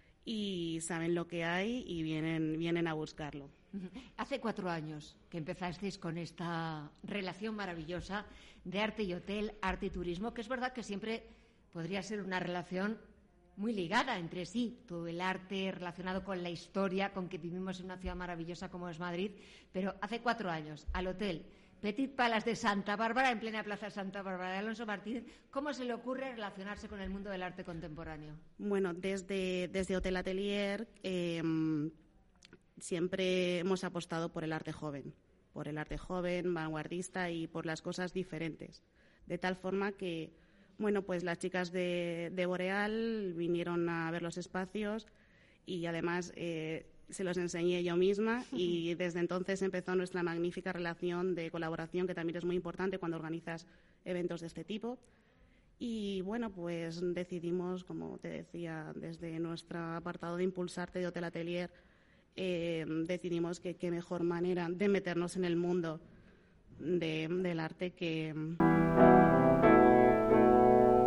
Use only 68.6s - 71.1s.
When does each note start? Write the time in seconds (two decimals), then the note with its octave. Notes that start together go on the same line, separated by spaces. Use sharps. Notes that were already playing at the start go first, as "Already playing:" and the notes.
Already playing: E3 G3 B3 E4
68.96 B2 E3 G3 B3 E4
69.30 C3
69.62 B2 A3 E4 A4
70.30 B2 A3 E4 A4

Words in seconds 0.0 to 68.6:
y saben lo que hay y vienen, vienen a buscarlo. Hace cuatro años que empezasteis con esta relación maravillosa de arte y hotel, arte y turismo, que es verdad que siempre podría ser una relación muy ligada entre sí, todo el arte relacionado con la historia, con que vivimos en una ciudad maravillosa como es Madrid, pero hace cuatro años, al hotel Petit Palace de Santa Bárbara, en plena Plaza Santa Bárbara de Alonso Martínez, ¿cómo se le ocurre relacionarse con el mundo del arte contemporáneo? Bueno, desde, desde Hotel Atelier em, siempre hemos apostado por el arte joven, por el arte joven, vanguardista y por las cosas diferentes, de tal forma que bueno, pues las chicas de, Boreal vinieron a ver los espacios y además eh, se los enseñé yo misma y desde entonces empezó nuestra magnífica relación de colaboración que también es muy importante cuando organizas eventos de este tipo. Y bueno, pues decidimos, como te decía, desde nuestro apartado de Impulsarte de Hotel Atelier, eh, decidimos que qué mejor manera de meternos en el mundo del arte que